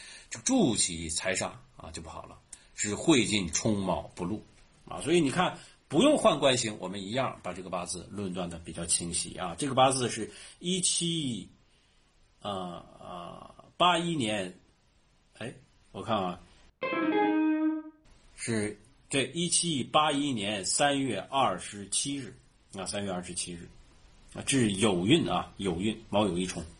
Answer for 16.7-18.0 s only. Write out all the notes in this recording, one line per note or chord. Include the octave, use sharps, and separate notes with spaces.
C5
E4
D#4
G#4
D#4